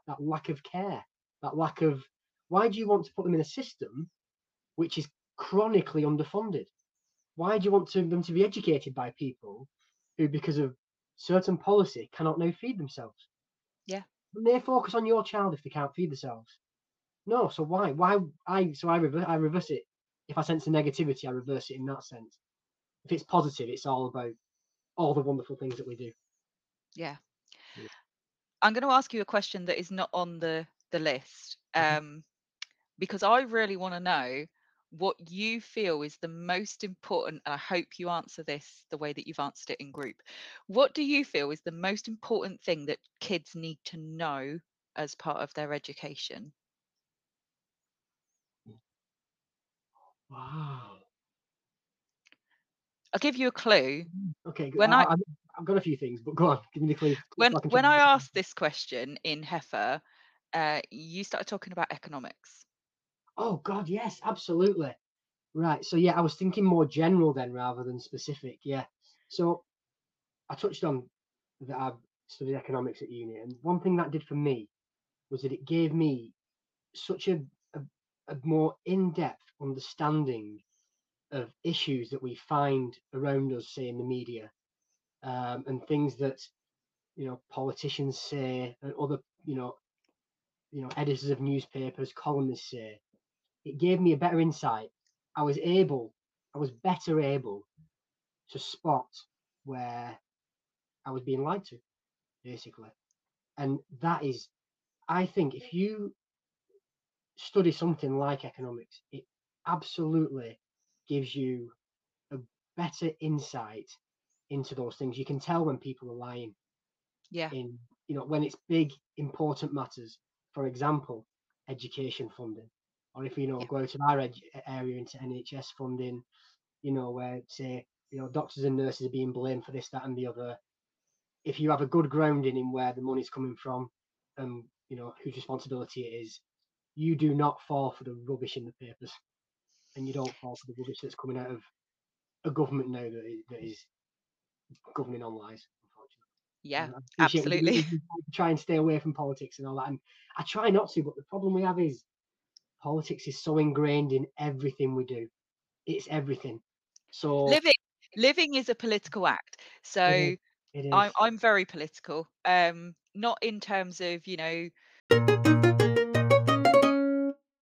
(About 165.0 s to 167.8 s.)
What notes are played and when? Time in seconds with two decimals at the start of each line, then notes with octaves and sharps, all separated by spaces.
165.11 A#2 A#4
165.28 G#4
165.45 A#2 D#4
165.63 F4
165.80 A#3 G#4
165.96 A#4
166.14 A#2 D#5
166.31 C#5
166.47 C#4 D#5
166.65 F5
166.74 C#5
166.82 C#4 D#5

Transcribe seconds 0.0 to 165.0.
That lack of care that lack of why do you want to put them in a system which is chronically underfunded why do you want to, them to be educated by people who because of certain policy cannot now feed themselves Yeah. and they focus on your child if they can't feed themselves no so why why i so i reverse i reverse it if i sense a negativity i reverse it in that sense if it's positive it's all about all the wonderful things that we do yeah Yeah. i'm going to ask you a question that is not on the the list Mhm. um because i really want to know what you feel is the most important and i hope you answer this the way that you've answered it in group. What do you feel is the most important thing that kids need to know as part of their education? Wow. I'll give you a clue. Okay. When I, I- I, have got a few things but go on give me the clue when I when i asked this question in HEFA uh, you started talking about economics oh god yes absolutely. Right so yeah i was thinking more general then rather than specific yeah. So i touched on that i've studied economics at uni and one thing that did for me was that it gave me such a, a, a more in-depth understanding of issues that we find around us say in the media um, and things that you know politicians say and other you know you know editors of newspapers columnists say it gave me a better insight. I was able i was better able to spot where i was being lied to basically. And that is i think if you study something like economics it absolutely gives you a better insight into those things. You can tell when people are lying yeah. in you know when it's big important matters. For example education funding or if you know Yeah. go out of our ed- area into nhs funding you know where say you know doctors and nurses are being blamed for this that and the other if you have a good grounding in where the money's coming from and you know whose responsibility it is you do not fall for the rubbish in the papers and you don't fall for the rubbish that's coming out of a government now that is, that is governing on lies unfortunately yeah and I appreciate we- we- absolutely. try and stay away from politics and all that. And I try not to, but the problem we have is politics is so ingrained in everything we do. It's everything. So living living is a political act so it is. I'm I'm very political. Um, not in terms of you know